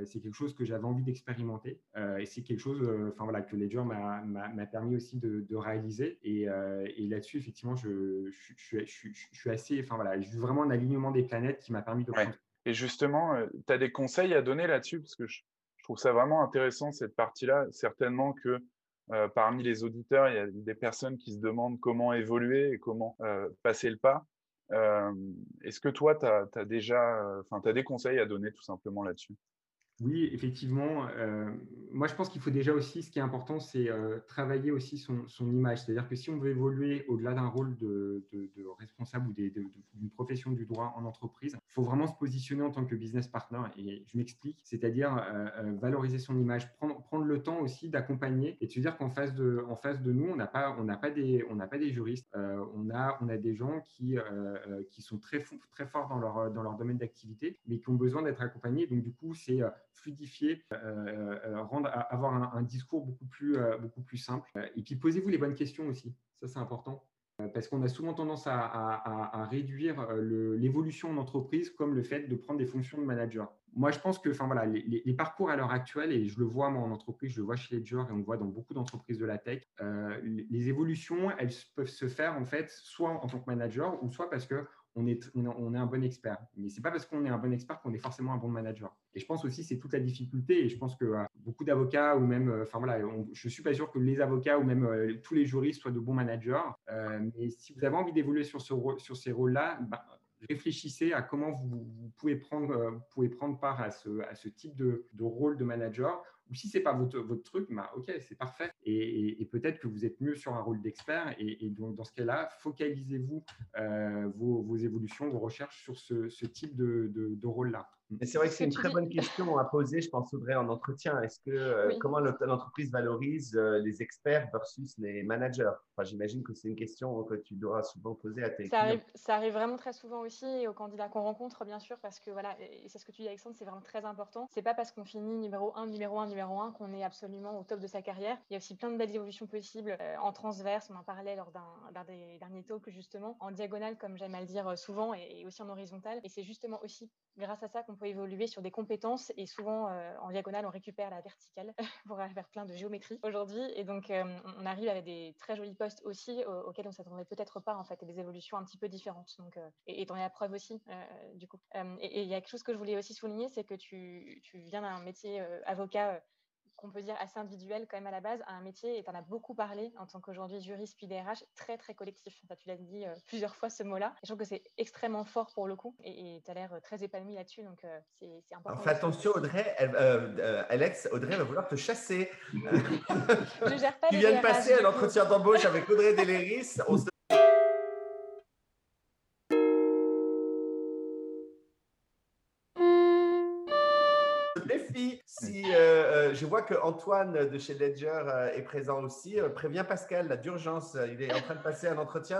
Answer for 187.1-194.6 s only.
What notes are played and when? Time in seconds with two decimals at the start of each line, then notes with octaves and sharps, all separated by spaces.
187.30 G4 G#4 E5 F5
189.51 D#4 F#4 A#4
192.78 F4
193.70 D5